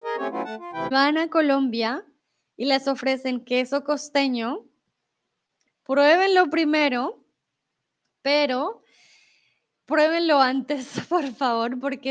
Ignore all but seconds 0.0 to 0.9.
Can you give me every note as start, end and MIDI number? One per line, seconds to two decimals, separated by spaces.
0.04 0.16 68
0.04 0.16 70
0.04 0.16 75
0.17 0.27 57
0.17 0.27 60
0.17 0.27 61
0.17 0.27 67
0.17 0.27 73
0.30 0.42 54
0.30 0.42 57
0.30 0.42 59
0.30 0.42 61
0.30 0.42 64
0.30 0.42 65
0.45 0.55 57
0.45 0.55 78
0.45 0.55 81
0.58 0.71 65
0.73 0.87 38
0.73 0.87 48
0.73 0.87 52
0.73 0.87 64
0.73 0.87 71
0.73 0.87 79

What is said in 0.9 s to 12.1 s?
van a Colombia y les ofrecen queso costeño, pruébenlo primero, pero pruébenlo antes, por favor, porque